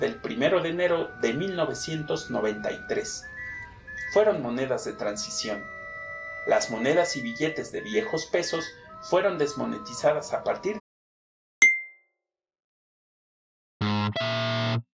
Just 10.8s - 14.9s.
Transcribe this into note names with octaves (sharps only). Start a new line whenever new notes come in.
C7
G#2
A#2 E5